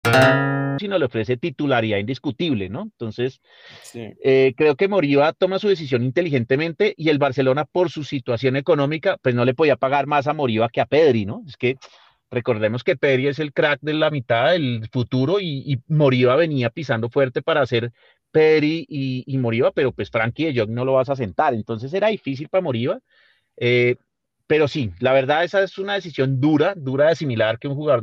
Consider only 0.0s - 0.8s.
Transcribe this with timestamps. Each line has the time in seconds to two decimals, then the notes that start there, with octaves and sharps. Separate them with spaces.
0.05 A#2
0.13 C3
0.22 C#3